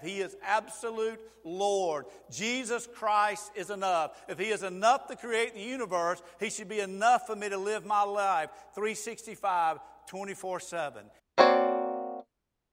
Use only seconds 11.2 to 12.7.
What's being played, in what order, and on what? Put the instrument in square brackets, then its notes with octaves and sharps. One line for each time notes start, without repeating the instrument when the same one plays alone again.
[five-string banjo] A#3 C4 F#4 C#5 D5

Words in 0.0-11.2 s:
He is absolute Lord. Jesus Christ is enough. If He is enough to create the universe, He should be enough for me to live my life 365, 24 7.